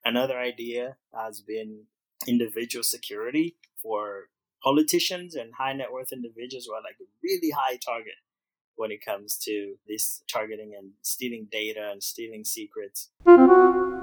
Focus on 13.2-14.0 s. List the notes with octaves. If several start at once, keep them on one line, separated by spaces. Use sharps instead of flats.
F4
C4
F#4